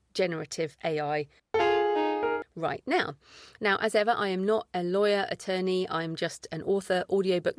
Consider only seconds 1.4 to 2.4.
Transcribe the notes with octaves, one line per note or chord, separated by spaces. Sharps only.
A4
F4 G#4
D#4
A#4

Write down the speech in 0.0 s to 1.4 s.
generative AI